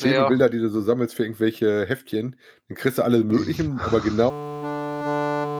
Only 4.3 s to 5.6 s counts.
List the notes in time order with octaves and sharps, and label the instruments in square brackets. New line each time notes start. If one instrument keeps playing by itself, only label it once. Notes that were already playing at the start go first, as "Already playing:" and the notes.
Already playing: [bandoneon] D3
D4
D3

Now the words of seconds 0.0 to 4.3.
Klebebilder, die du so sammelst für irgendwelche Heftchen. Dann kriegst du alle möglichen, aber genau.